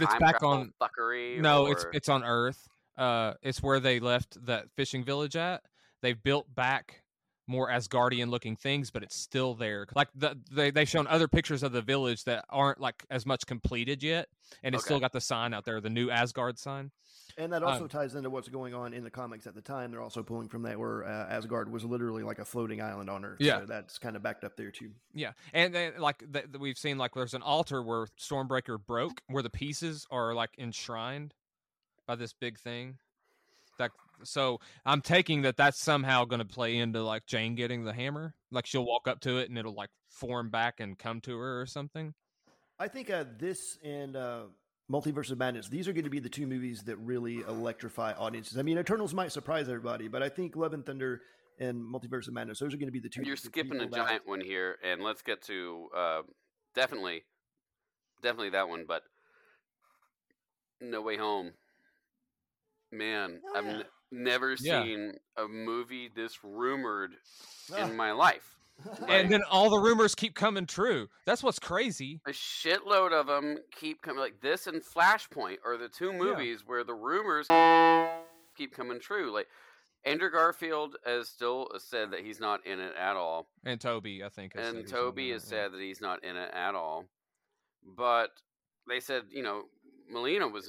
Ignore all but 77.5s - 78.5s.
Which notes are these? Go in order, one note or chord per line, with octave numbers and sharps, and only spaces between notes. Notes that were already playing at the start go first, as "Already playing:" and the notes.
Already playing: E3